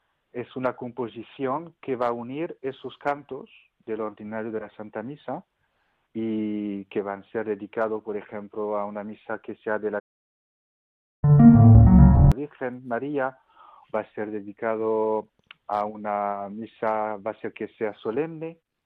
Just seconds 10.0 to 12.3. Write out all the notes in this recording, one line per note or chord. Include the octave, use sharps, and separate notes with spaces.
D3
A#3
A2
C#2
F#3
C#3
E1